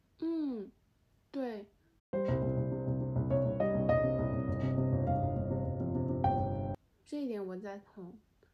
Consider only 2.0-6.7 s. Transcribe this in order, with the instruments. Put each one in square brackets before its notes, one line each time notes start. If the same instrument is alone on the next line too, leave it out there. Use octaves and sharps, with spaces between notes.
[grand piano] G3 C5
C2
C2
C2
C3
C2
C3
C2
C2 C#5
C2
G3 D#5
C2
C2 D#5
C3
C2
C2
G1
C3
C3
G1
G1 F5
G1
G1
C3
G1
F2
C3
C3
G1 G5
G1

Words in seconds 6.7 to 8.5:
这一点我赞同。